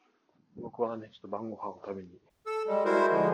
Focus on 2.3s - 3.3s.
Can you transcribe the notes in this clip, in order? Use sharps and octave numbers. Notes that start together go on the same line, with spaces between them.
A4 E6
G3 G#3
G#3 E4 F#4 A#4 C5
D3 F3 G#3